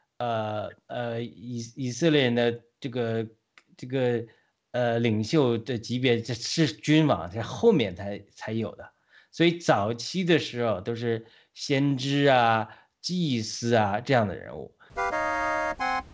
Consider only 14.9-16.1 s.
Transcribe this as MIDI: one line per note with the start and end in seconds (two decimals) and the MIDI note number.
14.97 15.09 67
14.97 15.09 71
14.97 15.09 77
15.12 15.71 63
15.12 15.71 73
15.12 15.71 75
15.12 15.71 77
15.80 15.99 60
15.80 15.99 78
15.80 15.99 80
15.80 15.99 84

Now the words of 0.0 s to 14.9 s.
呃呃以以色列人的这个这个呃领袖的级别，这是君王，在后面才才有的。所以早期的时候都是先知啊、祭司啊这样的人物。